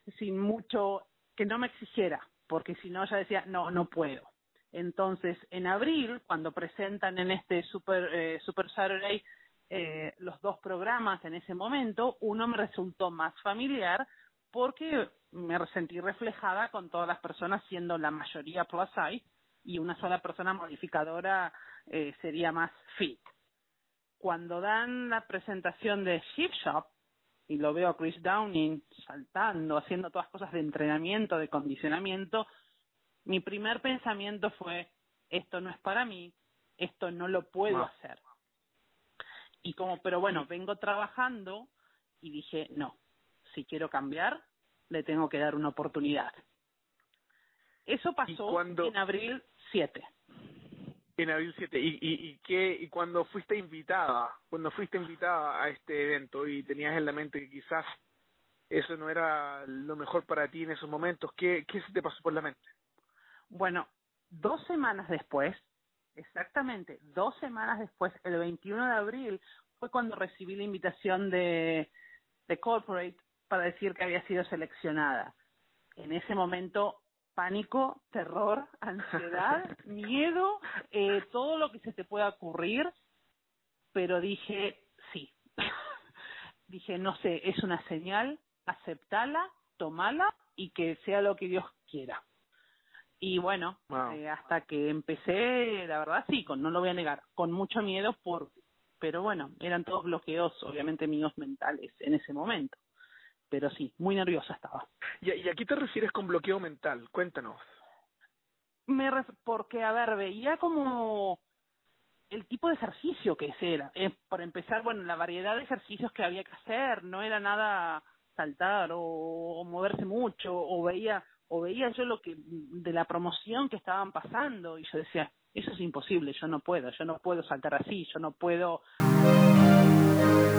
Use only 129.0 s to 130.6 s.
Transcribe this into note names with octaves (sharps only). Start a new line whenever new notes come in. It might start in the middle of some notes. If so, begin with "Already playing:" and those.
Already playing: C3 D#3 G3
C5 D#5
G#2 D#3 G3 D5 F5
G#2 D#3 G#3 C5 D#5